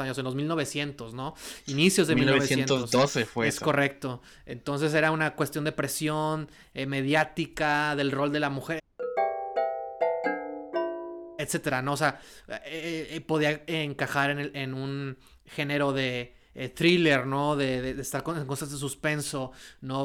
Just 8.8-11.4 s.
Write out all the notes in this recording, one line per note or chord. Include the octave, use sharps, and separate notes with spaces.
A#4 B4
G4 G#4 D5 E5 G5
A#4 C5 E5 G5
B4 C5 E5 F#5 G#5 A5
D4 A#4 C5 F#5 G#5
F4 G#4 C#5 E5 B5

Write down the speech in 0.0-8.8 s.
años, en los 1900, ¿no? Inicios de 1912 fue. Es correcto, entonces era una cuestión de presión eh, mediática, del rol de la mujer,